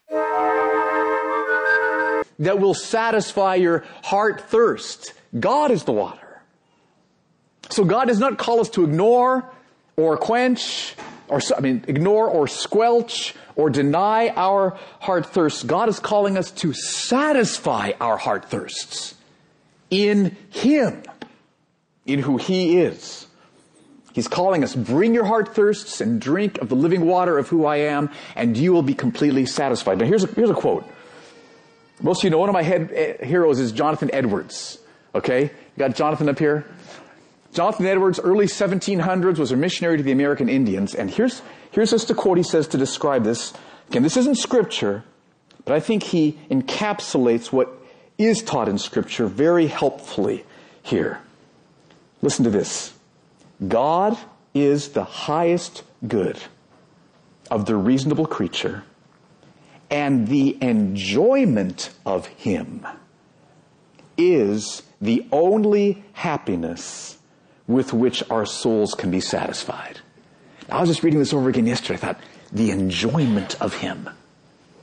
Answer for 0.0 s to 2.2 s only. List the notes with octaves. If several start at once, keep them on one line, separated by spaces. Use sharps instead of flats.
D#4 A4 C5 D#5
F#5
G5
A5
A#5
C6
D6
D#4 A4 C5 F#6
G6
F#6
G6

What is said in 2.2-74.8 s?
that will satisfy your heart thirst. God is the water. So God does not call us to ignore or quench or, I mean, ignore or squelch or deny our heart thirsts. God is calling us to satisfy our heart thirsts in Him, in who He is. He's calling us, bring your heart thirsts and drink of the living water of who I am, and you will be completely satisfied. Now here's a, here's a quote. Most of you know one of my head uh, heroes is Jonathan Edwards. Okay? You got Jonathan up here? Jonathan Edwards, early 1700s, was a missionary to the American Indians, and here's, here's just a quote he says to describe this. Again, this isn't scripture, but I think he encapsulates what is taught in scripture very helpfully here. Listen to this. God is the highest good of the reasonable creature and the enjoyment of Him is the only happiness with which our souls can be satisfied. I was just reading this over again yesterday. I thought, the enjoyment of Him.